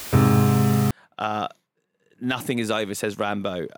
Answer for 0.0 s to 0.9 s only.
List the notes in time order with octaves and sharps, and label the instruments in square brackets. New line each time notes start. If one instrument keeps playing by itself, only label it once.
[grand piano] G#2 C3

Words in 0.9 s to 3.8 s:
Uh, Nothing is over, says Rambo.